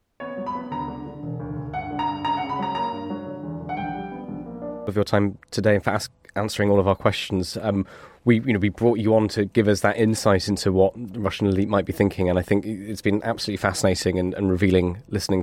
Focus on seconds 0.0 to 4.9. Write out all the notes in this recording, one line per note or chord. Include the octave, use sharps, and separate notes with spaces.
B3 C#5
F#3
B5
B3
D2 A#5
D3
D3
E1
D2
D2
G2 F#5
D3
A#5
G2
C#3 A#5
F#5
C#3
B5
F#3 A#5
A#3 A#5
G2
F#3
D3
E2
D3
F#5
A#1 G5
G3
B3
A#1
A#3
D4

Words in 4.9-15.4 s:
of your time today and for ask, answering all of our questions. Um, we, you know, we brought you on to give us that insight into what Russian elite might be thinking, and I think it's been absolutely fascinating and, and revealing listening